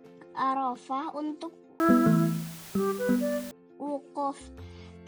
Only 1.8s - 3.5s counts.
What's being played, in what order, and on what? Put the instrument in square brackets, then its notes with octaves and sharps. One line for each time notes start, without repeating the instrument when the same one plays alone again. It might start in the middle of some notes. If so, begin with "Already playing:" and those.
Already playing: [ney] E4
[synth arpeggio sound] G3 B3
E3 A3
[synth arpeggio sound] G3 [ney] G4
[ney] B4
[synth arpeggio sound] G3 B3
[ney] D5